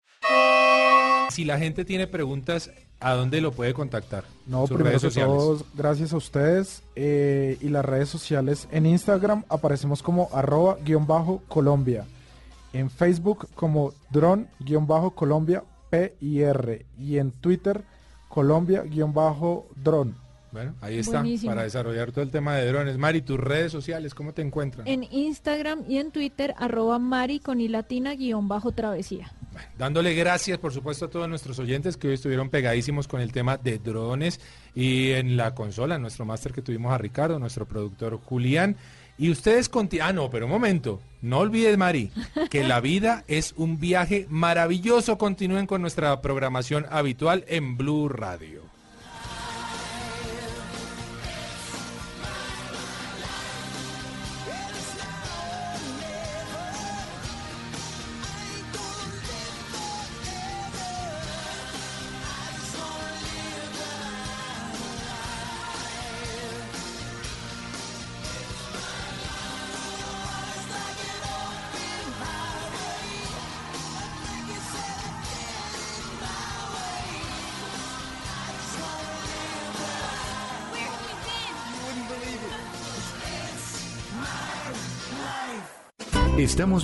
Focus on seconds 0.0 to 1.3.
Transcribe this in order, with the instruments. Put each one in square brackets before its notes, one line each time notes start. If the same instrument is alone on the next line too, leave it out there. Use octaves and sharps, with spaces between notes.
[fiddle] C4 E5 [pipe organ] D#5 [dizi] C#6